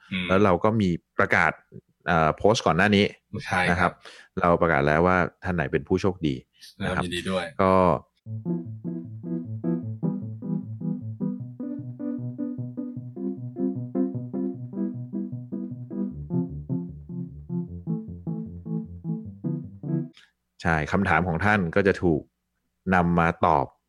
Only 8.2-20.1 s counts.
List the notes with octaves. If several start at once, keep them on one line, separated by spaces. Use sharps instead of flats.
A2
F3 B3 E4
A2
F3 B3 E4
A2
F3 B3 E4
A2
F3 B3 E4
A2
E3 G3 B3
A2
E3 G3 B3
A2
E3 G3 B3
A2
E3 G3 B3
B2
B3 D4
B2
B3 D4
B2
B3 D4
B2
B3 D4
B2
G3 C4 F4
B2
G3 C4 F4
B2
G3 C4 F4
B2
G3 C4 F4
B2
G3 B3 E4
B2
G3 B3 E4
B2
G3 B3 E4
B2
G3 B3 E4
D2
C3 F3
D2
C3 F3
D2
C3 F3
D2
C3 F3
F2
E3 A3
F2
E3 A3
F2
E3 A3
F2
E3 A3
G2
D3 F3 B3 E4
G2
D3 F3 B3 E4